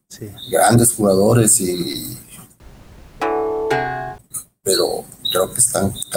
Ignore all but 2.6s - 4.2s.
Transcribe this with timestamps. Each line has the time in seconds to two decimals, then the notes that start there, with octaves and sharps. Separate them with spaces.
3.21 D3 E3 F#3 A4
3.70 C3 F#4 G#4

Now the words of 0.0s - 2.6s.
Grandes jugadores, y,